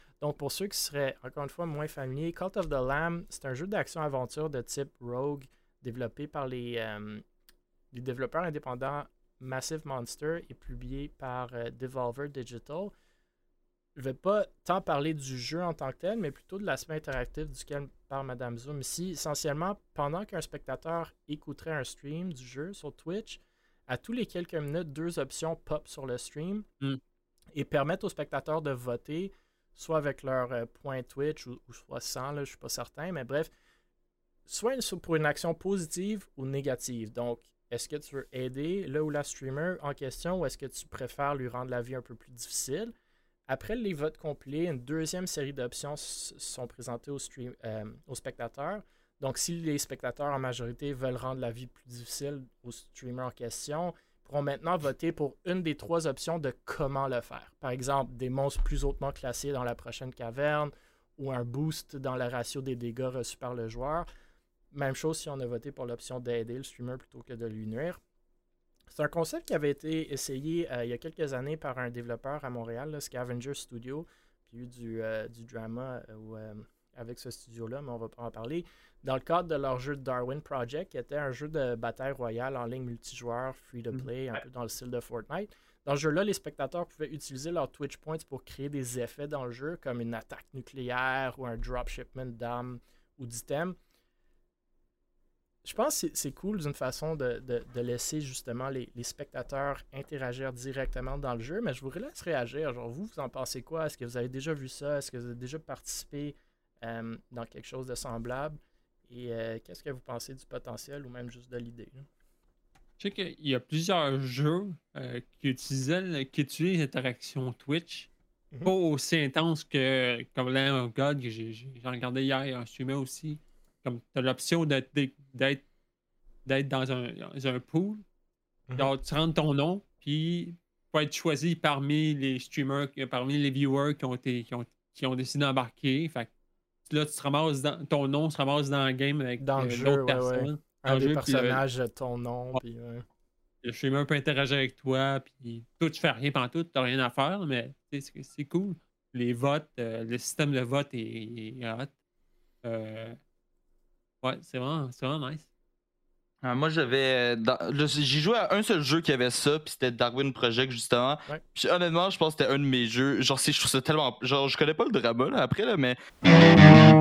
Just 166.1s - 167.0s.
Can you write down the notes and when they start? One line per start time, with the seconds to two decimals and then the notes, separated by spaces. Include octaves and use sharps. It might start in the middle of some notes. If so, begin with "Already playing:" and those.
166.25 F#2 E3
166.41 G2
166.57 G2 D#3
166.74 A2